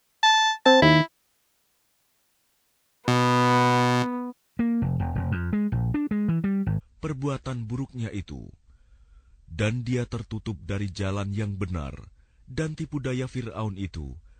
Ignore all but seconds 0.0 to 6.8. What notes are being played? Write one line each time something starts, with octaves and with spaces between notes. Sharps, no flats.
A5
C4 A5
D#2 E4
B2 B3
A#3
F1
E1
F1
F2
G#3
A#1
D4
G#3
E3
G3
G#1